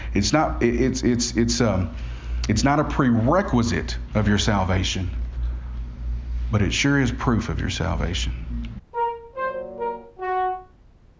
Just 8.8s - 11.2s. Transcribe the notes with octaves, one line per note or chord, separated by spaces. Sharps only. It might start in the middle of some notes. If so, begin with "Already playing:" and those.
A#4
A#2 F#3 A#3 C5
A#4
F#4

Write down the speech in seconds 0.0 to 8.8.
it's not it's it's it's um it's not a prerequisite of your salvation, but it sure is proof of your salvation.